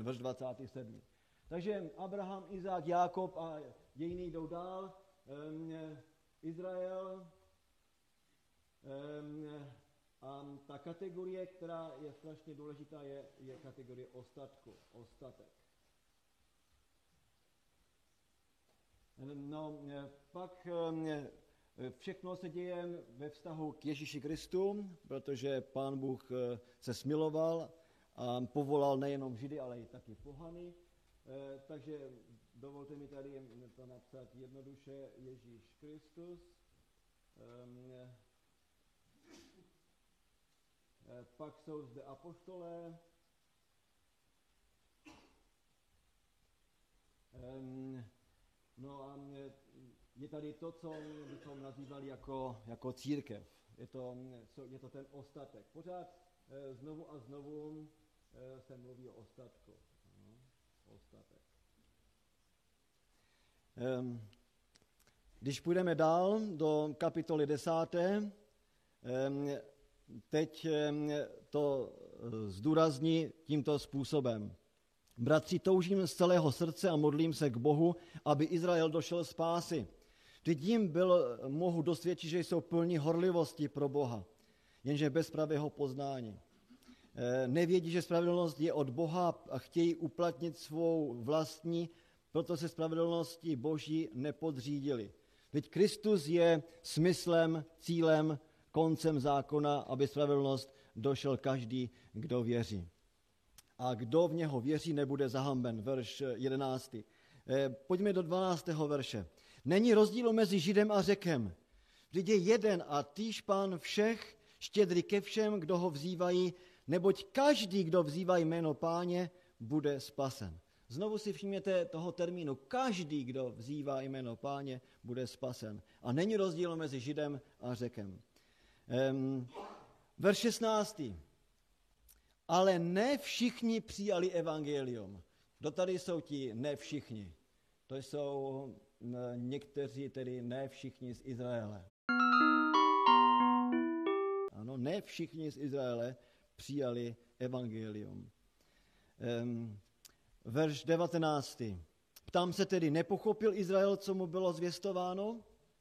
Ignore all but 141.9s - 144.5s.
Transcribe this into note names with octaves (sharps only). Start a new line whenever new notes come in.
B3 F6
E6
D#6 F6
D#4
G4 B5 C#6
B3 A#5 C6
B3
E4
G4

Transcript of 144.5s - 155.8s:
Ano, ne všichni z Izraele přijali evangelium um, verš 19. Ptám se tedy, nepochopil Izrael, co mu bylo zvěstováno?